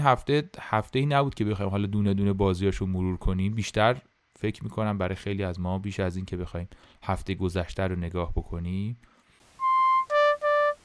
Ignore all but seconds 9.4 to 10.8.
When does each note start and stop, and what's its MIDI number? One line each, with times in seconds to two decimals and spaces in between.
9.62 10.00 84
10.12 10.31 74
10.43 10.70 74